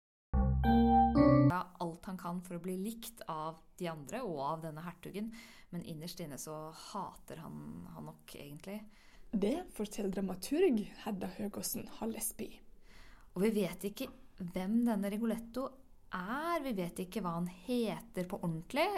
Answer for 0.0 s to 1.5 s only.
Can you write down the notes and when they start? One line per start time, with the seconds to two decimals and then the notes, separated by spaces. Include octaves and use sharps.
0.34 C2
0.64 A#3 G5
1.15 C3 C#4 D4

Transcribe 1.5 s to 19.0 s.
da alt han kan for å bli likt av de andre og av denne hertugen. Men innerst inne så hater han han nok egentlig. Det forteller dramaturg Hedda Høgåsen Hallesby. Og vi vet ikke hvem denne Rigoletto er. Vi vet ikke hva han heter på ordentlig.